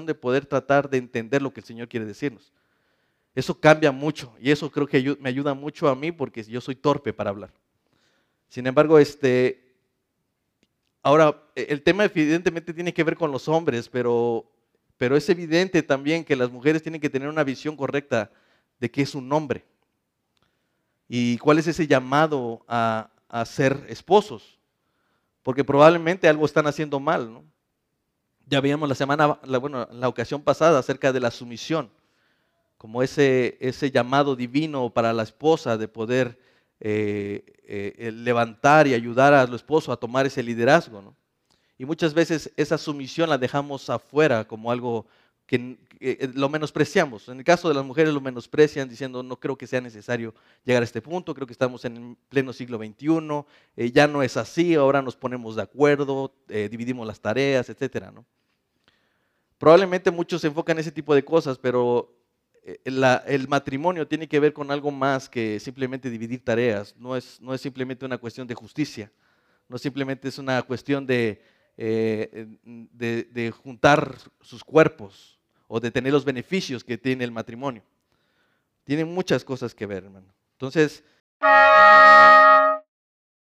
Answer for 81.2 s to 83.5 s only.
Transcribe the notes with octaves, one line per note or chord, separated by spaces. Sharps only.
C#4 D#5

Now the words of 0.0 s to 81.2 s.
de poder tratar de entender lo que el Señor quiere decirnos. Eso cambia mucho y eso creo que me ayuda mucho a mí porque yo soy torpe para hablar. Sin embargo, este, ahora, el tema evidentemente tiene que ver con los hombres, pero, es evidente también que las mujeres tienen que tener una visión correcta de qué es un hombre y cuál es ese llamado a ser esposos porque probablemente algo están haciendo mal. ¿no? Ya veíamos la semana, bueno, la ocasión pasada acerca de la sumisión, como ese, ese llamado divino para la esposa de poder eh, eh, levantar y ayudar a su esposo a tomar ese liderazgo. ¿no? Y muchas veces esa sumisión la dejamos afuera como algo que eh, lo menospreciamos. En el caso de las mujeres lo menosprecian diciendo no creo que sea necesario llegar a este punto, creo que estamos en pleno siglo XXI, eh, ya no es así, ahora nos ponemos de acuerdo, eh, dividimos las tareas, etc. ¿no? Probablemente muchos se enfocan en ese tipo de cosas, pero el matrimonio tiene que ver con algo más que simplemente dividir tareas, no es, no es simplemente una cuestión de justicia, no simplemente es una cuestión de, de juntar sus cuerpos o de tener los beneficios que tiene el matrimonio. Tiene muchas cosas que ver, hermano. Entonces,